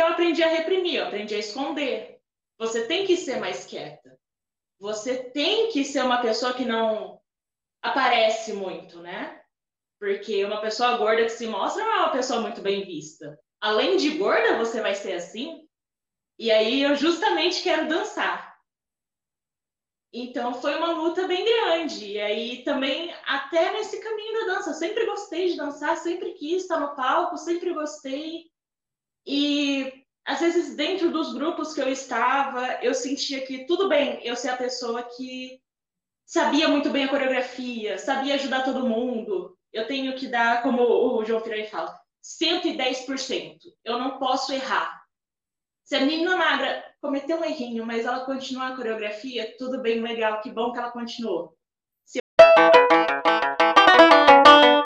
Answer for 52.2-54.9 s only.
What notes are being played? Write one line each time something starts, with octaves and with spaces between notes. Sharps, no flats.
C#3 E5
E3 A3
C#3 B4
E3 A3
C#3
E3 A3
C#3
E3 A3
E3 G4
F#4
B3 E4
E3 D4
B3 C#4
E3 D4
B3